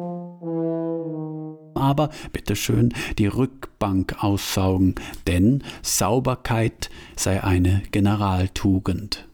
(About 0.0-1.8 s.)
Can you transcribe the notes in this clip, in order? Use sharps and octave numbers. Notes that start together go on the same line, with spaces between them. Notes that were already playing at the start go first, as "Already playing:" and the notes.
Already playing: F3
E3
D#3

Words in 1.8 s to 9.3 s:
aber bitteschön, die Rückbank aussaugen, denn Sauberkeit sei eine Generaltugend.